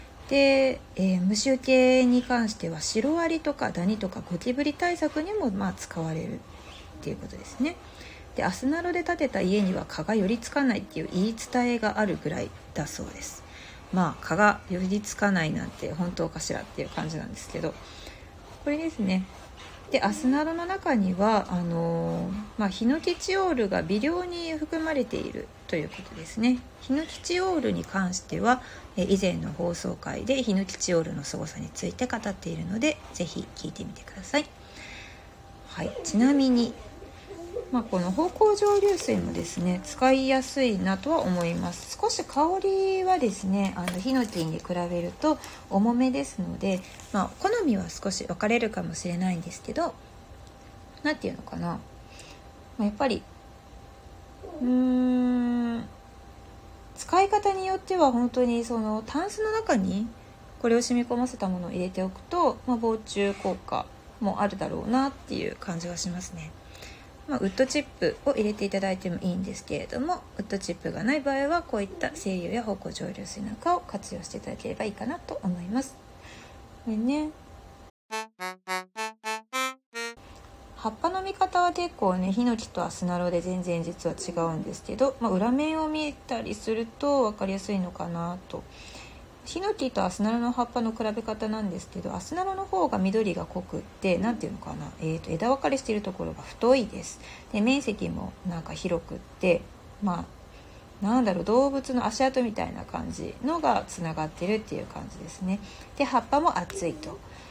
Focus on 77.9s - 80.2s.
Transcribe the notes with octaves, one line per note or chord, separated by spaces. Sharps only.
A3
F#3
F#3
A3
A3
C4
A#3